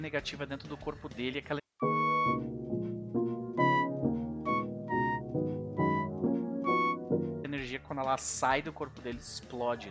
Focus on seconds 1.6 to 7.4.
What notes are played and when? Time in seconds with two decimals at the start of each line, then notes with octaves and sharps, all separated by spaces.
1.82 D#3 A#3 D#4 G#4 B4 C#6
2.25 C#2 B2 A#3 D#4
2.69 A#2 F3 G#3
3.14 B2 A#3 F4
3.57 C#3 F3 B3 D#4 B5
4.03 D#2 D#3 A#3
4.46 A#2 G#3 B3 D#4 C#6
4.90 C#2 B2 G#3 D#4 F#4 A#5
5.34 G#2 D#3 F#3 B3
5.78 F#2 D#3 G#3 D#4 F#4 B5
6.22 F3 A#3 C#4
6.66 F3 B3 D#4 F#4 B4 C#6
7.10 F#2 D#3 A#3 F4 A#4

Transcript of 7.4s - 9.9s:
energia, quando ela sai do corpo dele, explode,